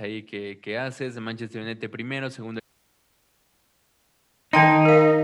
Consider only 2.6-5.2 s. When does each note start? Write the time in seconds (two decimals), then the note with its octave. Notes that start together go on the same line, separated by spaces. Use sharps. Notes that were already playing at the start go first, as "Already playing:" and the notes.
4.53 D#3 D#4 G5 C6
4.85 A#4 F5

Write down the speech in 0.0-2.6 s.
ahí que, que, haces. Manchester United primero, segundo